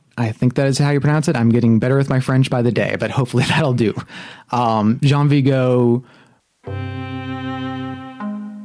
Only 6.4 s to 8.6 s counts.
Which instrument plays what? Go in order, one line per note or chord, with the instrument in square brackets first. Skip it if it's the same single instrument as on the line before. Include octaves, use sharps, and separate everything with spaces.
[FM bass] G2 [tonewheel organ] C3 [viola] C4
[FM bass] G#3